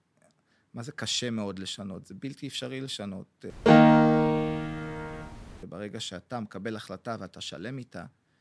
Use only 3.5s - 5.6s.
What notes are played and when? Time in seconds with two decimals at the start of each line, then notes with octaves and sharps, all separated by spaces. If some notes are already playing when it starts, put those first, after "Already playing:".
3.66 D#3 A#3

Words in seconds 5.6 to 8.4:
ברגע שאתה מקבל החלטה ואתה שלם איתה,